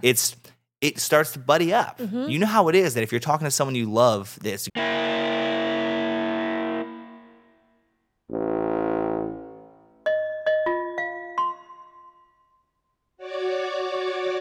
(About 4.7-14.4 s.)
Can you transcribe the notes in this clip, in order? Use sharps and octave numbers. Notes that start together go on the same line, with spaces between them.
A#3 E4
A1
D#5
D#5
F4
F5
C6
F#4 C#5 D5 D6